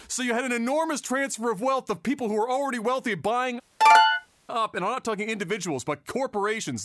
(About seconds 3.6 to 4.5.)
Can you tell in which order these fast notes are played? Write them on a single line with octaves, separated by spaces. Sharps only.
A5 D6 F5 F#6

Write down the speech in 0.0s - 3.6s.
So you had an enormous transfer of wealth of people who are already wealthy buying